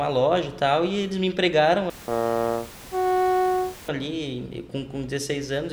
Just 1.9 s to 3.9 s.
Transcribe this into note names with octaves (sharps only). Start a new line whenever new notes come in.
A#2
F#4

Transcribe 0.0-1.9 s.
uma loja e tal, e eles me empregaram